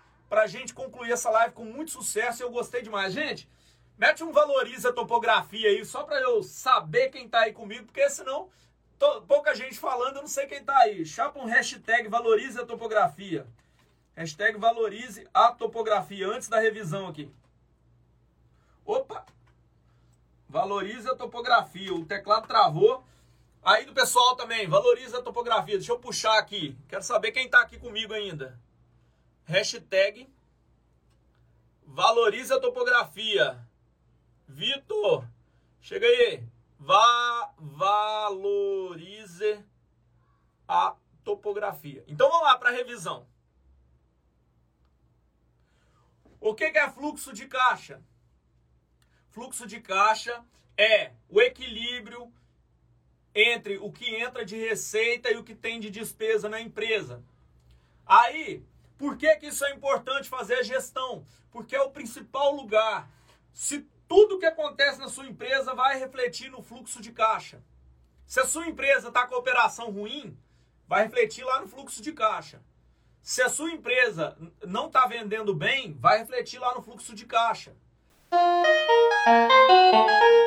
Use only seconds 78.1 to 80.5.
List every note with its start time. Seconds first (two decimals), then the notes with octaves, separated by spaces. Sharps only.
78.32 F4
78.64 D#5
78.89 A#4
79.11 G#5
79.26 A#3
79.49 C5
79.69 F#4
79.92 A3
80.08 G#5
80.21 A#4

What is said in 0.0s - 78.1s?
para a gente concluir essa live com muito sucesso. Eu gostei demais. Gente, Mete um valoriza topografia aí, só para eu saber quem tá aí comigo, porque senão pouca gente falando, eu não sei quem tá aí. Chapa um hashtag valorize a topografia. Hashtag valorize a topografia, antes da revisão aqui. Opa! Valorize a topografia. O teclado travou. Aí do pessoal também, valoriza a topografia. Deixa eu puxar aqui. Quero saber quem tá aqui comigo ainda. Hashtag valoriza a topografia. Vitor, chega aí. Va valorize a topografia. Então vamos lá para a revisão. O que é fluxo de caixa? Fluxo de caixa é o equilíbrio entre o que entra de receita e o que tem de despesa na empresa. Aí, por que, que isso é importante fazer a gestão? Porque é o principal lugar. Se tudo que acontece na sua empresa vai refletir no fluxo de caixa. Se a sua empresa está com operação ruim, vai refletir lá no fluxo de caixa. Se a sua empresa não está vendendo bem, vai refletir lá no fluxo de caixa.